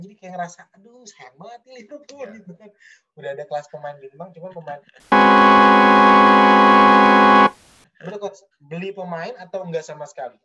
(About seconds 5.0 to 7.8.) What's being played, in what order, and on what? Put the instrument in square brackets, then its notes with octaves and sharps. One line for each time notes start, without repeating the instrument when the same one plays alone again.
[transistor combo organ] G#3 C4 C#4 F#4 B4 G#5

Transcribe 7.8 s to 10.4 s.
udah coach beli pemain atau enggak sama sekali.